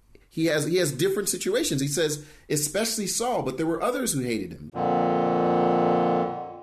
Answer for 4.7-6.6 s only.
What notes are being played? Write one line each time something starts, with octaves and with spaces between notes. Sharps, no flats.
F2 A#2 D3